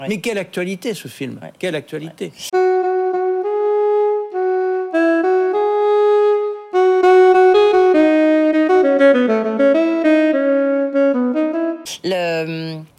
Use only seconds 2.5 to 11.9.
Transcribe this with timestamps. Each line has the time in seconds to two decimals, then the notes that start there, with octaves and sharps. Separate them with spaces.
2.53 F#4
2.83 F#4
3.13 F#4
3.44 G#4
4.34 F#4
4.94 E4
5.23 F#4
5.54 G#4
6.74 F#4
7.03 F#4
7.34 F#4
7.54 G#4
7.73 F#4
7.94 D#4
8.53 D#4
8.69 F#4
8.83 C#4
8.99 C#4
9.14 B3
9.28 A3
9.44 A3
9.59 C#4
9.74 E4
10.04 D#4
10.33 C#4
10.94 C#4
11.14 B3
11.34 D#4
11.53 E4